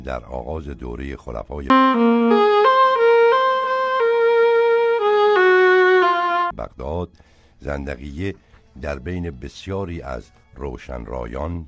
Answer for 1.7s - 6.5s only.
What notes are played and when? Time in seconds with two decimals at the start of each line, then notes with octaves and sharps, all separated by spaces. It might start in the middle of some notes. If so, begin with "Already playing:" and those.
Already playing: C4
1.97 A#3
2.31 G#4
2.65 C5
2.98 A#4
3.32 C5
3.66 C5
4.00 A#4
5.01 G#4
5.35 F#4
6.02 F4